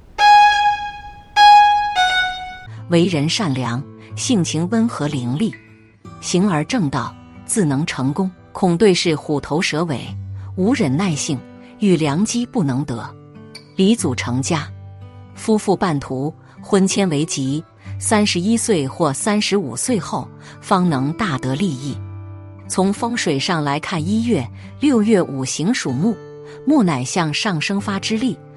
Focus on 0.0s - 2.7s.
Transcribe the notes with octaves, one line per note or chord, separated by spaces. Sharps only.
G#5
G#5
F#5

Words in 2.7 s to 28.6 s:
为人善良，性情温和伶俐，行而正道，自能成功。恐对是虎头蛇尾。无忍耐性，遇良机不能得，离祖成家，夫妇半途，婚迁为吉。三十一岁或三十五岁后，方能大得利益。从风水上来看，一月、六月五行属木，木乃向上生发之力，